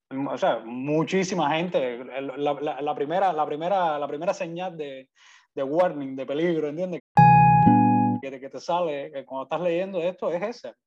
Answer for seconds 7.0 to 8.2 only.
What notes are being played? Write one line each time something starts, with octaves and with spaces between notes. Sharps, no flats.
D2 C3 E3 G#5
A#2 G3 B3 D4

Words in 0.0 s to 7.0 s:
o sea, muchísima gente. La, la, la, primera, la, primera, la primera señal de, de warning, de peligro, ¿entiendes?